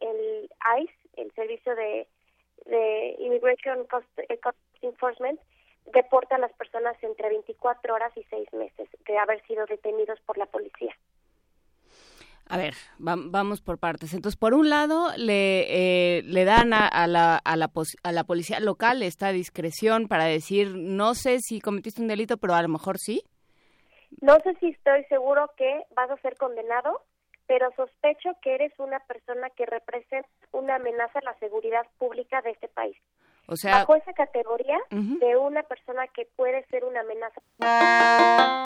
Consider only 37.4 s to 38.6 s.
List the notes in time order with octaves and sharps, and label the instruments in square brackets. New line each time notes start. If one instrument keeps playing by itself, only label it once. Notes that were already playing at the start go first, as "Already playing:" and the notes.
[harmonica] A#3 [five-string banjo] A#4
[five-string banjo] F4
A#4
F4
C4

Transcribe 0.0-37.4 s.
el ICE, el Servicio de, de Immigration Cost Enforcement, deporta a las personas entre 24 horas y 6 meses de haber sido detenidos por la policía. A ver, vamos por partes. Entonces, por un lado, le, eh, le dan a, la, a, la a la policía local esta discreción para decir, no sé si cometiste un delito, pero a lo mejor sí. No sé si estoy seguro que vas a ser condenado, pero sospecho que eres una persona que representa una amenaza a la seguridad pública de este país. O sea, bajo esa categoría de una persona que puede ser una amenaza